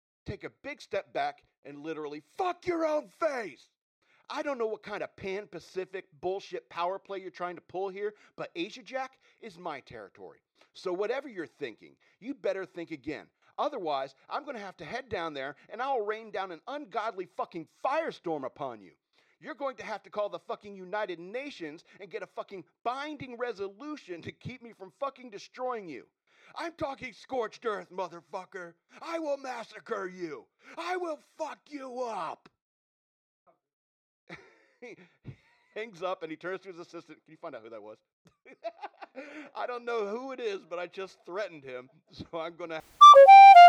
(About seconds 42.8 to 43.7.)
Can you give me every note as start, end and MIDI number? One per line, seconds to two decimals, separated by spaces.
43.01 43.12 86
43.14 43.25 73
43.27 43.52 79
43.54 43.66 77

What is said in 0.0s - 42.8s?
take a big step back and literally fuck your own face. I don't know what kind of pan Pacific bullshit power play you're trying to pull here, but Asia Jack is my territory. So, whatever you're thinking, you better think again. Otherwise, I'm going to have to head down there and I'll rain down an ungodly fucking firestorm upon you. You're going to have to call the fucking United Nations and get a fucking binding resolution to keep me from fucking destroying you. I'm talking scorched earth, motherfucker. I will massacre you. I will fuck you up. he hangs up and he turns to his assistant. Can you find out who that was? I don't know who it is, but I just threatened him, so I'm going to